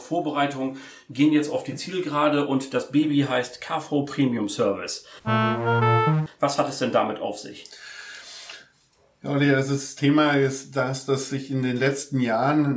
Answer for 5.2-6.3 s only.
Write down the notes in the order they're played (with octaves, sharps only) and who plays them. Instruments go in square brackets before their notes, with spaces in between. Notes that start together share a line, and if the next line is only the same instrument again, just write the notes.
[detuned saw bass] A#2 [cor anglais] A3
[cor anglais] A#4
A4
[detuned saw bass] D#3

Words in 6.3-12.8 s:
Was hat es denn damit auf sich? Olli, also das Thema ist das, dass sich in den letzten Jahren